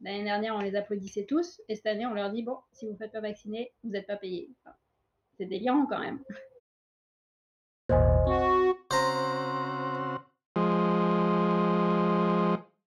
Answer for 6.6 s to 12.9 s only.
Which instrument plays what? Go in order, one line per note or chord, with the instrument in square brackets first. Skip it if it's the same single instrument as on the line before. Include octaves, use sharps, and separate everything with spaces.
[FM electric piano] G#1 D#2 A#2 [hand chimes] C5 D#5 G#5
[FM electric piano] C4 [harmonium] F#4
[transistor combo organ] C#3 C4 F#4 [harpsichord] C5 A#5
[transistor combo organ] F3 G#3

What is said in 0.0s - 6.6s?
L'année dernière, on les applaudissait tous, et cette année, on leur dit bon, si vous ne faites pas vacciner, vous n'êtes pas payé c'est délirant quand même